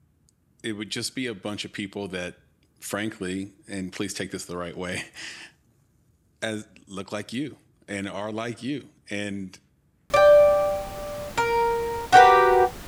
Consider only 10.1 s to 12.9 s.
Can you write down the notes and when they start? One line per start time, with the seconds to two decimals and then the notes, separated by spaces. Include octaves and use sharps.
10.14 D5 G5
11.38 A#4
12.12 F#4 G4 A#4 B4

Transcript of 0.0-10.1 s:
it would just be a bunch of people that, frankly, and please take this the right way, as look like you and are like you. And